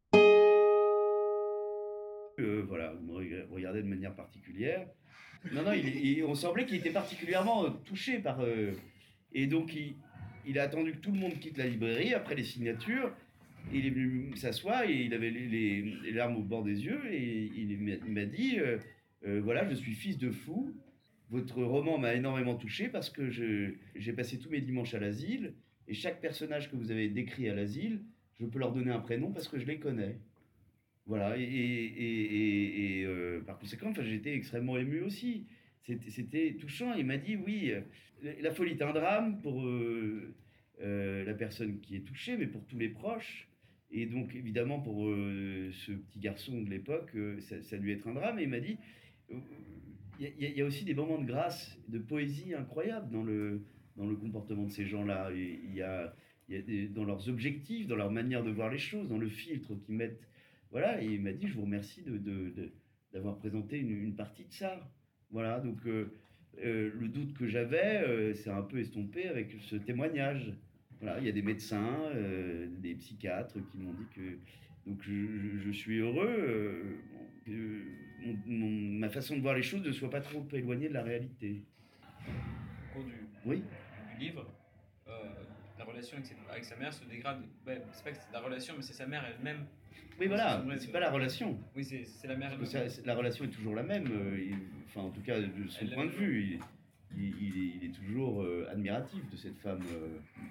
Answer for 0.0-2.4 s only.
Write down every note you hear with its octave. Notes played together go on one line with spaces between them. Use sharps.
G#4 D#5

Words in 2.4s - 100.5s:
Euh, voilà, il me regardait de manière particulière. Non, non, il, on semblait qu'il était particulièrement touché par. et donc, il, il, a attendu que tout le monde quitte la librairie après les signatures. Il est venu s'asseoir et il avait les, larmes au bord des yeux et il m'a dit euh, voilà, je suis fils de fou. Votre roman m'a énormément touché parce que j'ai passé tous mes dimanches à l'asile et chaque personnage que vous avez décrit à l'asile, je peux leur donner un prénom parce que je les connais. Voilà, et, et, euh, par conséquent, j'étais extrêmement ému aussi. C'était touchant. Il m'a dit oui, euh, la folie est un drame pour la personne qui est touchée, mais pour tous les proches. Et donc, évidemment, pour ce petit garçon de l'époque, ça, ça, lui être un drame. Et il m'a dit il y, a aussi des moments de grâce, de poésie incroyables dans le, dans le comportement de ces gens-là. Il y a, dans leurs objectifs, dans leur manière de voir les choses, dans le filtre qu'ils mettent. Voilà, et il m'a dit, je vous remercie de, d'avoir présenté une, partie de ça. Voilà, donc euh, euh, le doute que j'avais, euh, c'est un peu estompé avec ce témoignage. Voilà, il y a des médecins, des psychiatres qui m'ont dit que donc je, suis heureux euh, que ma façon de voir les choses ne soit pas trop éloignée de la réalité. Au cours du, oui. du livre, euh, la relation avec, sa mère se dégrade. Ouais, c'est pas que c'est la relation, mais c'est sa mère elle-même. Oui, voilà, c'est pas la relation. Oui, c'est la mère. la relation est toujours la même. Euh, enfin, en tout cas, de son point de vue, il, est, toujours admiratif de cette femme.